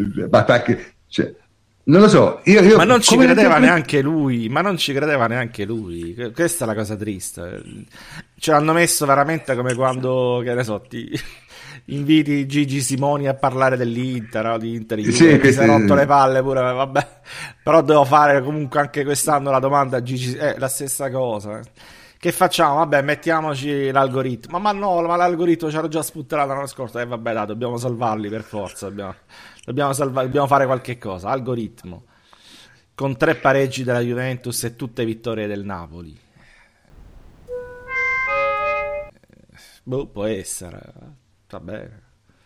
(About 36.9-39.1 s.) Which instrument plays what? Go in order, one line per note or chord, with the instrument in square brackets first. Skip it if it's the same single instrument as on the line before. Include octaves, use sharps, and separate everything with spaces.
[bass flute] B4
[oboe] C5
[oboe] G#4 [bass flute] C#5
[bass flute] D5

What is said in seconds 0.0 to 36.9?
Ma perché, cioè, non lo so. Io, io, ma non ci credeva neanche lui. Ma non ci credeva neanche lui. Questa è la cosa triste. Ce l'hanno messo veramente come quando, che ne so, ti inviti Gigi Simoni a parlare dell'Inter, no? di Inter, sì, si è rotto le palle pure, vabbè. Però devo fare comunque anche quest'anno la domanda a Gigi, è eh, la stessa cosa. Che facciamo? Vabbè, mettiamoci l'algoritmo. Ma no, ma l'algoritmo ci c'era già sputtato l'anno scorso. E eh, vabbè, dai, dobbiamo salvarli per forza. Dobbiamo, dobbiamo, salva- dobbiamo fare qualche cosa. Algoritmo. Con tre pareggi della Juventus e tutte vittorie del Napoli.